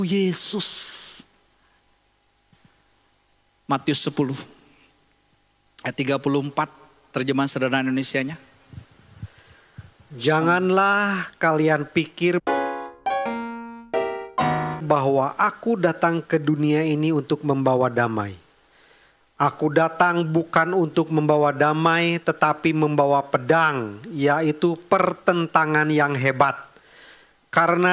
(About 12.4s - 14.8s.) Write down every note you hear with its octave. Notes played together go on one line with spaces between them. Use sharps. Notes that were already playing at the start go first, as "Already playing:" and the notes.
C#4 F4 G#4 B4 G#5
C#5 G5
A#3
G4 A#4 E5
G#1 D#2 B3 F#5 C6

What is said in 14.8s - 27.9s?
bahwa aku datang ke dunia ini untuk membawa damai. Aku datang bukan untuk membawa damai, tetapi membawa pedang, yaitu pertentangan yang hebat. Karena